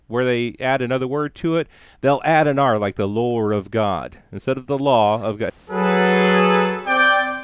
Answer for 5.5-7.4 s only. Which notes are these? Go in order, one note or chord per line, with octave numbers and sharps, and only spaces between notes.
F#3 G#4 A4 B4
C4 D5 G5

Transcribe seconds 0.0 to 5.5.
where they add another word to it, they'll add an R, like the lore of God. Instead of the law of God,